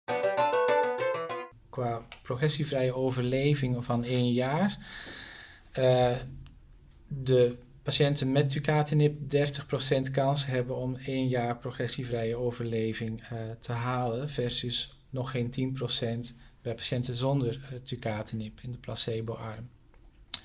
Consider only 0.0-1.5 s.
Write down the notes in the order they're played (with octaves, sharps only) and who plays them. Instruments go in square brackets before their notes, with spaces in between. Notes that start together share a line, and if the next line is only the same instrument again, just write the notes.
[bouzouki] F3 B3 D4
G3
D4 F4 A4
[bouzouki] A3 [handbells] B4
[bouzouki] D4 A4 D5
B3
F4 A4 C5
E3
B3 F4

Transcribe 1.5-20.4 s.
qua progressievrije overleving van één jaar uh, de patiënten met tucatinib 30% kans hebben om één jaar progressievrije overleving uh, te halen versus nog geen 10% bij patiënten zonder uh, tucatinib in de placebo-arm.